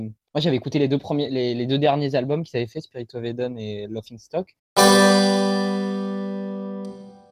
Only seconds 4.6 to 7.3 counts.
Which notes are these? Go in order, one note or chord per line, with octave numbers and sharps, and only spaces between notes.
G3 B3 B4 D5 G5 D6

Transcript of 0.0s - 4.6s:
Moi, j'avais écouté les deux, premiers, les, les deux derniers albums qu'ils avaient fait, Spirit of Eden et Laughing Stock.